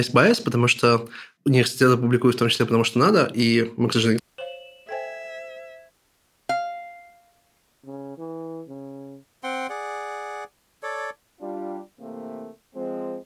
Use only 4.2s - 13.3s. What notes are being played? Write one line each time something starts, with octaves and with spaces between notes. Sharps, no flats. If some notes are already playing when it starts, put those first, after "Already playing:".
C5 C#5 F5 E7 F#7
A4 C5 E5 G5 G#5 G#6
F5
C#3
E3
C#3
C4 F#5 G5 C6
G#4 D5 F#5
A4 C#5 D5
G3 D4 F4
C3 E3 A3 A#3
F3 G#3 C4